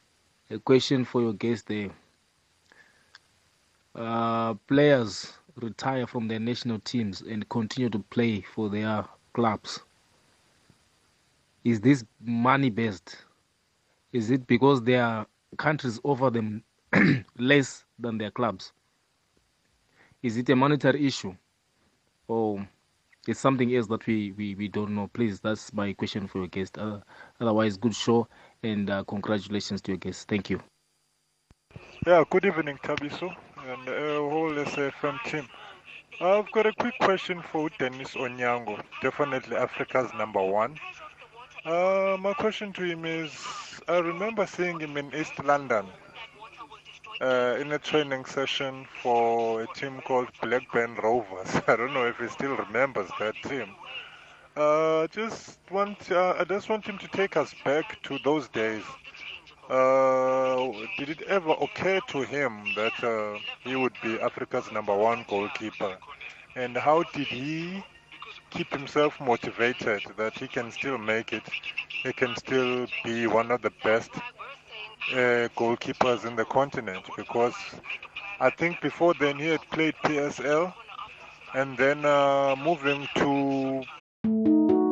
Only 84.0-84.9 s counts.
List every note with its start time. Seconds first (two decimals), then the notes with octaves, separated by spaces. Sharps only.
84.24 A3
84.46 D#4
84.69 F#4